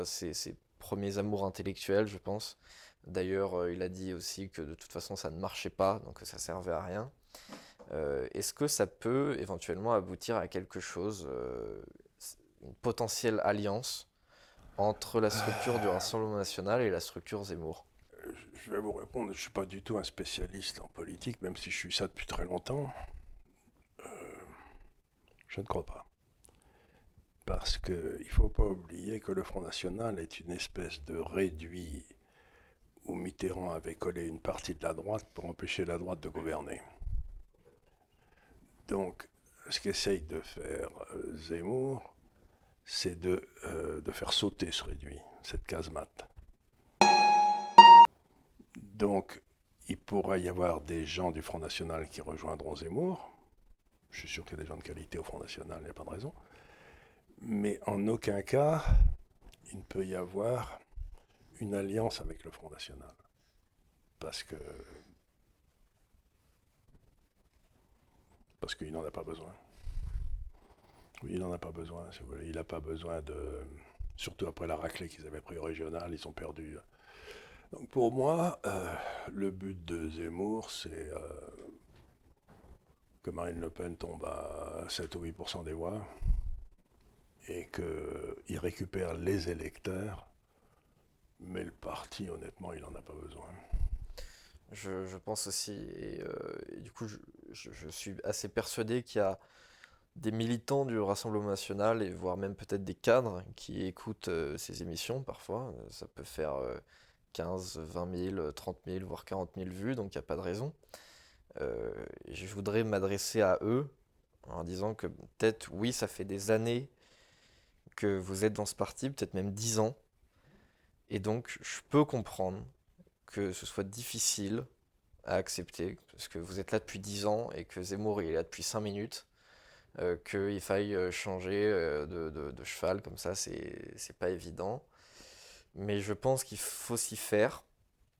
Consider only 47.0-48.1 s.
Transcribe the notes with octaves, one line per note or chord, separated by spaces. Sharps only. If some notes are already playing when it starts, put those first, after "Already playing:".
G#5
A#5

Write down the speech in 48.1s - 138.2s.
Donc, il pourra y avoir des gens du Front National qui rejoindront Zemmour. Je suis sûr qu'il y a des gens de qualité au Front National, il n'y a pas de raison. Mais en aucun cas, il ne peut y avoir une alliance avec le Front National. Parce que. Parce qu'il n'en a pas besoin. Il n'en a pas besoin. Il n'a pas besoin de. Surtout après la raclée qu'ils avaient pris au régional, ils ont perdu. euh, donc pour moi, euh, le but de Zemmour, c'est euh, que Marine Le Pen tombe à 7 ou 8% des voix et qu'il récupère les électeurs, mais le parti, honnêtement, il n'en a pas besoin. Je, pense aussi, et, du coup, je suis assez persuadé qu'il y a des militants du Rassemblement national, et voire même peut-être des cadres, qui écoutent euh, ces émissions parfois. Euh, Ça peut faire euh, 15, 20 000, 30 000, voire 40 000 vues, donc il n'y a pas de raison. Euh, je voudrais m'adresser à eux en disant que peut-être, oui, ça fait des années que vous êtes dans ce parti, peut-être même 10 ans, et donc je peux comprendre que ce soit difficile à accepter, parce que vous êtes là depuis 10 ans et que Zemmour il est là depuis 5 minutes, euh, qu'il faille euh, changer euh, de, de- cheval comme ça, c'est pas évident. Mais je pense qu'il faut s'y faire.